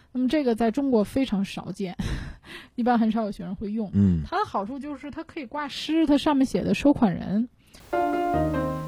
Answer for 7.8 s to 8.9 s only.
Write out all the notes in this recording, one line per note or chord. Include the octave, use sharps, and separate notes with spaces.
D4 F4 F5
F4 F5
D#2 D#4 D#5
C4 C5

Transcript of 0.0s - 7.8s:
那么这个在中国非常少见，一般很少有学生会用。嗯它的好处就是它可以挂失，它上面写的收款人。